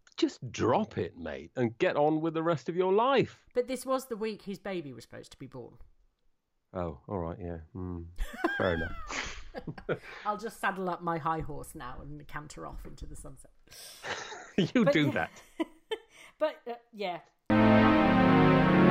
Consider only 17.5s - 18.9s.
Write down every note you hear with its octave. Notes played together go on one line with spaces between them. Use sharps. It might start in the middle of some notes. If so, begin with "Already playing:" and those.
Already playing: A2 A3 C4 D#4
D#3 F#3 C4
C#3 F#3 A3 C#4 F4